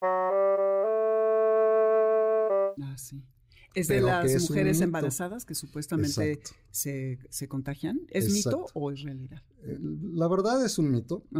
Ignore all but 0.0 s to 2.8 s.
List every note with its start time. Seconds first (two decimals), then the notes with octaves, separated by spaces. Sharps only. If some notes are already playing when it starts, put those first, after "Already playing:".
0.03 F#3
0.30 G3
0.57 G3
0.85 A3
2.49 G3